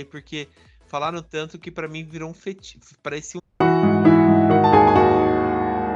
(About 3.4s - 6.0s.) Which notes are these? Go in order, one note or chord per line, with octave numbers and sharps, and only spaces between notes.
E3 F#4 F#5
G#2
E3 E4 E5
G#2
D#3 F#4 F#5
A5
D#2 G#4 G#5
G#5
D#2 F#4 F#5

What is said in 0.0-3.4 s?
porque falaram tanto que para mim virou um fetiche. Parecia